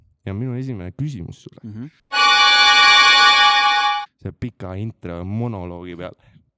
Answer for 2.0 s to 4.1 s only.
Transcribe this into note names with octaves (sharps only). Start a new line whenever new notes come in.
G#5 C#6 D6 F#6 A#6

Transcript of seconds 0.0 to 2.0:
ja minu esimene küsimus sulle mm, -hmm.